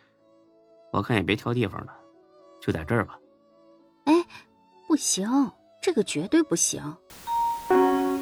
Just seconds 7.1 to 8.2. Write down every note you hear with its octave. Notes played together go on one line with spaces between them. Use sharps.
A#5
C#4 F#4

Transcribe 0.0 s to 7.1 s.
我看也别挑地方了，就在这儿吧。哎，不行，这个绝对不行，